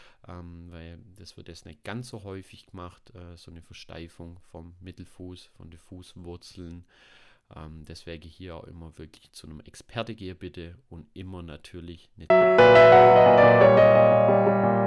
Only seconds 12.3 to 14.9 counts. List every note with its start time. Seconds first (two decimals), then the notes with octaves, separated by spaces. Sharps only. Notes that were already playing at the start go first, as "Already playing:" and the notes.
Already playing: F#3 E5
12.41 F#3
12.58 A#2 B4
12.75 A#2 E5
12.92 F#3 F#5
13.10 F#3
13.16 D#5
13.26 A#2
13.38 D5
13.43 A#2
13.61 G3 C#5
13.77 G3 D#5
13.95 A#2 D#5
14.11 A#2
14.28 G3
14.47 G3
14.63 A#2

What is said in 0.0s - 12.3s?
ähm, weil das wird jetzt nicht ganz so häufig gemacht, äh, so eine Versteifung vom Mittelfuß, von den Fußwurzeln. Ähm, deswegen hier auch immer wirklich zu einem Experte gehe bitte und immer natürlich eine